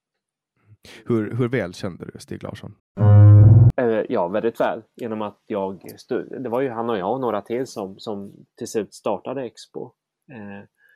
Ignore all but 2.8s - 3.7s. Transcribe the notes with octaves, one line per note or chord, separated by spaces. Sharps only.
G#2
B1